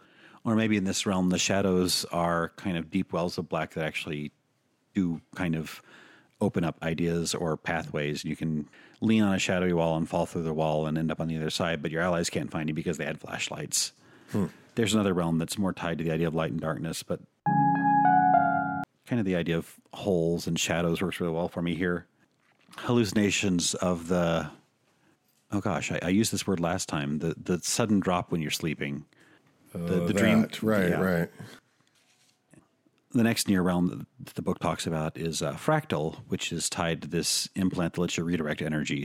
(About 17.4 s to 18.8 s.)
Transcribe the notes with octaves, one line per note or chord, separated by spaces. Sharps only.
D3 F3 G#3 C#4 G#5
G#5
F#5
F5